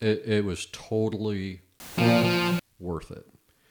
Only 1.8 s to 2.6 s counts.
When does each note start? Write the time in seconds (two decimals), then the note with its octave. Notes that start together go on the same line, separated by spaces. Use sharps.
1.98 A#2 F3
2.24 F3